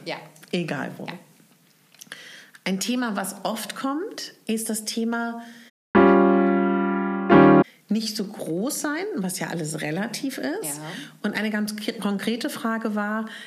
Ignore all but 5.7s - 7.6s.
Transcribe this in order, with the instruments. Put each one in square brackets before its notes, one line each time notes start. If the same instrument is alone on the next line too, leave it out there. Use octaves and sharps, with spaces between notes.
[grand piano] G3 C#4 F4
D#3 G3 C#4 F4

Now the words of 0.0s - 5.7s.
Ja. Egal wo. Ja. Ein Thema, was oft kommt, ist das Thema